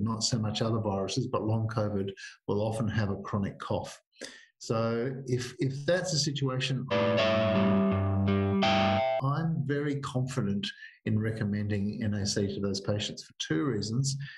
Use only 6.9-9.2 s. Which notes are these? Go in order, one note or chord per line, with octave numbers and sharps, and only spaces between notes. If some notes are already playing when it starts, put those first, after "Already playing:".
Already playing: A2 B4 D5
G2 C#5 E5
G3
G2
G3
G2 E5 G5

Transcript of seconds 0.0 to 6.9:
Not so much other viruses, but long COVID will often have a chronic cough. So if if that's a situation,